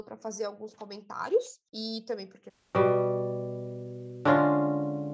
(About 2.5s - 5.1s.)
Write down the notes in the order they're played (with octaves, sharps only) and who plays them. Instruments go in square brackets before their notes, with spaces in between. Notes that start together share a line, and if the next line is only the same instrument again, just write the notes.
[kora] B2 G3
D3 G#3 C#4 F4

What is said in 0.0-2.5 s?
para fazer alguns comentários, e também porque